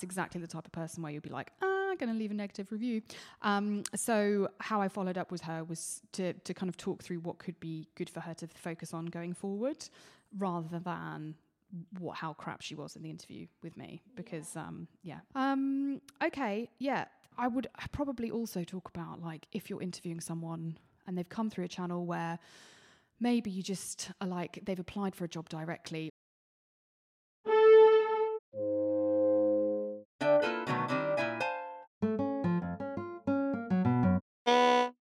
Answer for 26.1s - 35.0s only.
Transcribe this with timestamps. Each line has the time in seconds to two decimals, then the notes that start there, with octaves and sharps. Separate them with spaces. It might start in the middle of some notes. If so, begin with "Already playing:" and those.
27.48 A4
28.54 G#2 C5
30.21 D3 D4 E5 G5
30.42 A#3 E4 F4 A4 B4
30.67 B2 D3 D#3 F#3 A3 B3
30.88 D#3 G3 C4 D4 E4
31.17 A#2 A#3 E4 E5 G#5
31.40 C5 F5 G#5 A5
32.02 A3
32.19 C#4
32.44 F3
32.62 F2
32.80 C#4
32.97 F4
33.27 C#4
33.53 A#3
33.70 F#3
33.85 B2
34.03 F#2
34.47 B3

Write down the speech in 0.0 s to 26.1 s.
exactly the type of person where you'd be like, ah, I'm going to leave a negative review. Um, so how I followed up with her was to, to kind of talk through what could be good for her to focus on going forward rather than what how crap she was in the interview with me because yeah. um yeah um okay yeah i would probably also talk about like if you're interviewing someone and they've come through a channel where maybe you just are like they've applied for a job directly